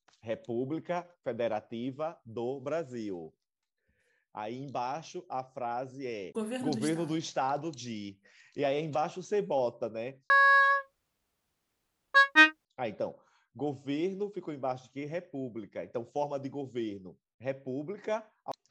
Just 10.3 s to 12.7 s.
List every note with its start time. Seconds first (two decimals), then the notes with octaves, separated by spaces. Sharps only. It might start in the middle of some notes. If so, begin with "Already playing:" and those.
Already playing: C#5
12.15 C#5
12.37 D#4